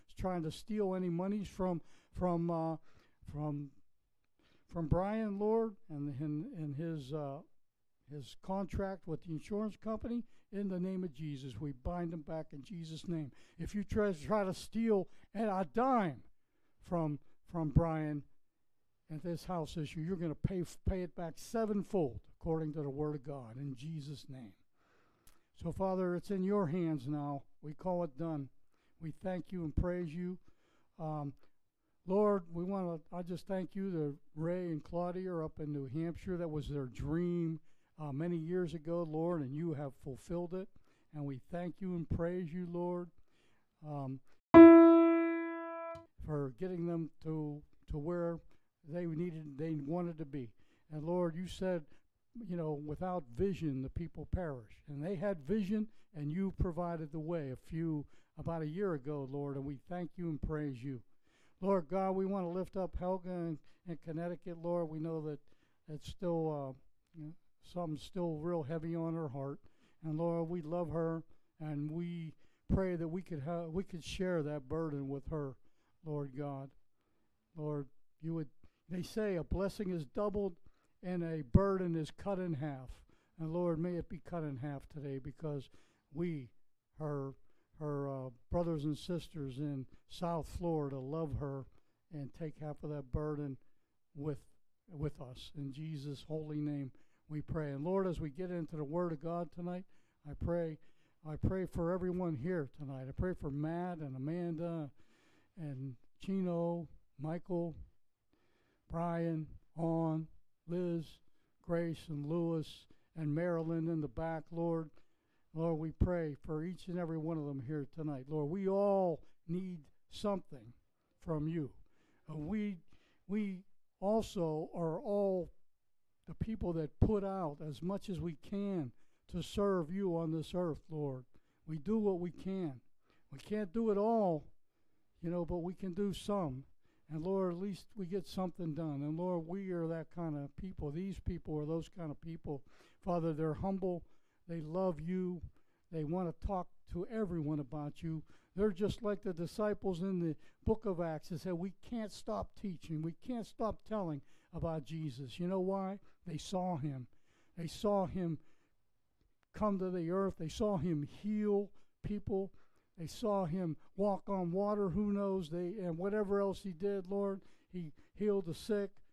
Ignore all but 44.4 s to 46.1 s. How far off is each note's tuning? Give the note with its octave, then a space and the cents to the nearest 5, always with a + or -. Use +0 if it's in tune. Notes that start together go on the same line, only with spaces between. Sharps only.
E4 +15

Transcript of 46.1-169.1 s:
for getting them to to where they needed, they wanted to be. And Lord, you said, you know, without vision, the people perish. And they had vision, and you provided the way a few about a year ago, Lord. And we thank you and praise you. Lord God, we want to lift up Helga in, in Connecticut, Lord. We know that it's still uh, you know, something still real heavy on her heart. And Lord, we love her, and we pray that we could have we could share that burden with her, Lord God. Lord, you would. They say a blessing is doubled, and a burden is cut in half. And Lord, may it be cut in half today, because we, her her uh, brothers and sisters in South Florida, love her and take half of that burden with with us in Jesus' holy name we pray. And Lord, as we get into the Word of God tonight, I pray, I pray for everyone here tonight. I pray for Matt and Amanda and Chino, Michael, Brian, On, Liz, Grace, and Lewis, and Marilyn in the back, Lord. Lord, we pray for each and every one of them here tonight. Lord, we all need something from you. We we also are all the people that put out as much as we can to serve you on this earth, Lord. We do what we can. We can't do it all, you know, but we can do some. And Lord, at least we get something done. And Lord, we are that kind of people. These people are those kind of people. Father, they're humble. They love you. They want to talk to everyone about you. They're just like the disciples in the book of Acts that said, We can't stop teaching. We can't stop telling about Jesus. You know why? They saw him. They saw him come to the earth. They saw him heal people. They saw him walk on water. Who knows? They and whatever else he did, Lord, he healed the sick,